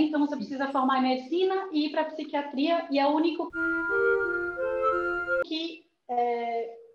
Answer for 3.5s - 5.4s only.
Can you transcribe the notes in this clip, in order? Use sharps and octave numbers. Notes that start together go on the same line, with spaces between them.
E4 F6
G4 A#4
F4
A4 C5
E6
F4 F6
C5